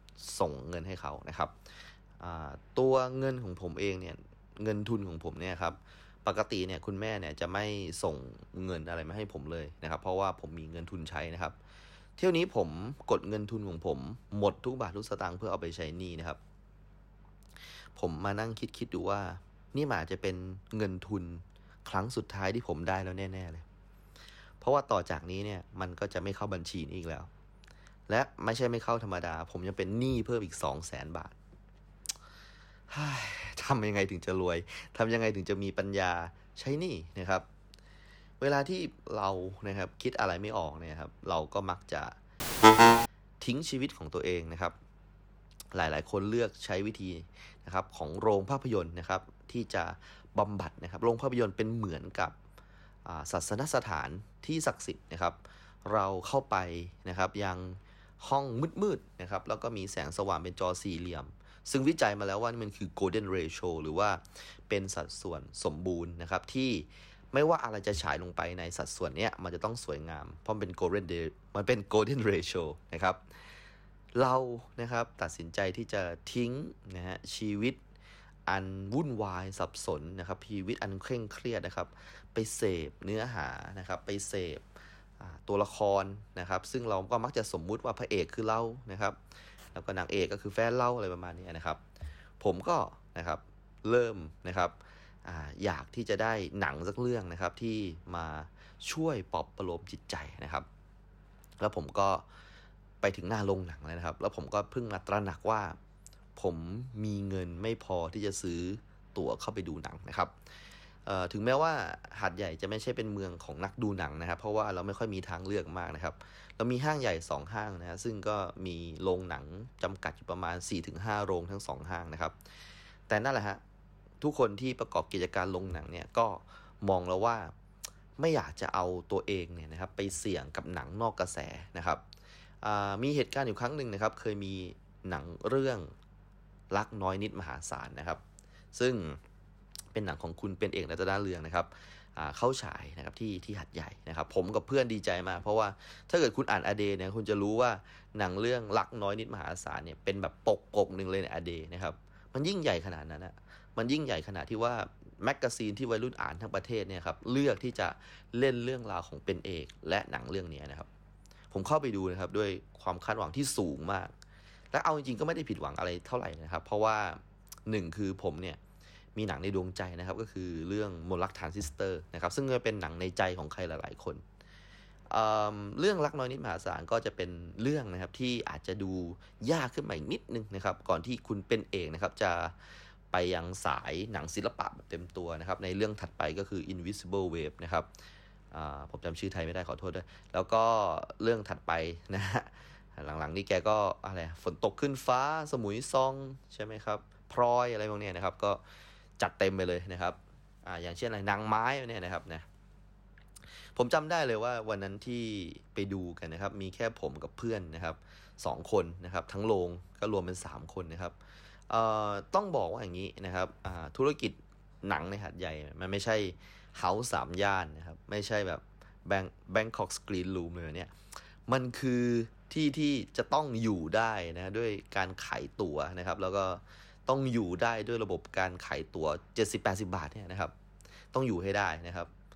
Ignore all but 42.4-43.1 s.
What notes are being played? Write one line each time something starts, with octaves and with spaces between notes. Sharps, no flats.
A2
A#2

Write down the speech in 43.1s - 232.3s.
ทิ้งชีวิตของตัวเองนะครับหลายๆ คนเลือกใช้วิธีนะครับของโรงภาพยนตร์นะครับที่จะบำบัดนะครับโรงภาพยนตร์เป็นเหมือนกับอ่าศาสนสถานที่ศักดิ์สิทธิ์นะครับเราเข้าไปนะครับยังห้องมืดๆนะครับแล้วก็มีแสงสว่างเป็นจอสี่เหลี่ยม ซึ่งวิจัยมาแล้วว่านี่มันคือ golden ratio หรือว่า เป็นสัดส่วนสมบูรณ์นะครับที่ ไม่ว่าอะไรจะฉายลงไปในสัดส่วนเนี้ยมันจะต้องสวยงาม เพราะมันเป็น golden day- มันเป็น golden ratio นะครับ เรานะครับตัดสินใจที่จะทิ้งนะฮะชีวิตอันวุ่นวายสับสนนะครับชีวิตอันเคร่งเครียดนะครับไปเสพเนื้อหานะครับ ไปเสพตัวละครนะครับ ซึ่งเราก็มักจะสมมุติว่าพระเอกคือเรานะครับแล้วก็นางเอกก็คือแฟนเราอะไรประมาณนี้นะครับผมก็นะครับเริ่มนะครับอยากที่จะได้หนังสักเรื่องนะครับ ที่มาช่วยปลอบประโลมจิตใจนะครับแล้วผมก็ไปถึงหน้าโรงหนังเลยนะครับ แล้วผมก็เพิ่งมาตระหนักว่าผมมีเงินไม่พอที่จะซื้อตั๋วเข้าไปดูหนังนะครับถึงแม้ว่าหาดใหญ่จะไม่ใช่เป็นเมืองของนักดูหนังนะครับ เพราะว่าเราไม่ค่อยมีทางเลือกมากนะครับ เรามีห้างใหญ่ 2 ห้างนะซึ่งก็ มีโรงหนังจำกัดอยู่ประมาณ 4-5 โรงทั้ง 2 ห้างนะครับ แต่นั่นแหละฮะทุกคนที่ประกอบกิจการโรงหนังเนี่ยก็มองแล้วว่าไม่อยากจะเอาตัวเองเนี่ยนะครับไปเสี่ยงกับหนังนอกกระแสนะครับมีเหตุการณ์อยู่ครั้งหนึ่งนะครับ เคยมีหนังเรื่องรักน้อยนิดมหาศาลนะครับซึ่งเป็นหนังของคุณเป็นเอกรัตนเรืองนะครับเข้าฉายนะครับที่ที่หัดใหญ่นะครับ ผมกับเพื่อนดีใจมากเพราะว่าถ้าเกิดคุณอ่านอเดเนี่ยคุณจะรู้ว่าหนังเรื่องรักน้อยนิดมหาศาลเนี่ยเป็นแบบปกปกหนึ่งเลยในอเดนะครับมันยิ่งใหญ่ขนาดนั้นนะมันยิ่งใหญ่ขนาดที่ว่า magazine ที่วัยรุ่นอ่านทั้งประเทศเนี่ยครับเลือกที่จะ เล่นเรื่องราวของเป็นเอก และหนังเรื่องนี้นะครับผมเข้าไปดูนะครับด้วยความคาดหวังที่สูงมากและเอาจริงๆก็ไม่ได้ผิดหวังอะไรเท่าไหร่นะครับ เพราะว่าหนึ่งคือผมเนี่ยมีหนังในดวงใจนะครับ ก็คือเรื่องมนต์รักทรานซิสเตอร์นะครับ ซึ่งเป็นหนังในใจของใครหลาย ๆ คนเรื่องรักน้อยนิดมหาศาลก็จะเป็นเรื่องนะครับที่อาจจะดูยากขึ้นมาอีกนิดนึงนะครับ ก่อนที่คุณเป็นเอกนะครับจะ ไปยังสายหนังศิลปะแบบเต็มตัวนะครับ ในเรื่องถัดไปก็คือ Invisible Wave นะครับ ผมจำชื่อไทยไม่ได้ขอโทษด้วย แล้วก็เรื่องถัดไปนะฮะหลังๆนี่แกก็อะไรฝนตกขึ้นฟ้าสมุยซองใช่ไหมครับพลอยอะไรพวกนี้นะครับ ก็จัดเต็มไปเลยนะครับอ่าอย่างเช่นอะไรนางไม้เนี่ยนะครับนะผมจำได้เลยว่าวันนั้นที่ไปดูกันนะครับ มีแค่ผมกับเพื่อนนะครับสองคนนะครับ ทั้งโรงก็รวมเป็นสามคนนะครับเอ่อต้องบอกว่าอย่างนี้นะครับอ่าธุรกิจหนังในหัดใหญ่ มันไม่ใช่เฮาส์สามย่านนะครับ ไม่ใช่แบบแบงแบงคอกสกรีนรูมเลยเนี่ยมันคือที่ที่จะต้องอยู่ได้นะด้วยการขายตั๋วนะครับ แล้วก็ต้องอยู่ได้ด้วยระบบการขายตัว๋ว 70-80 บาทเนี่ยนะครับ ต้องอยู่ให้ได้นะครับ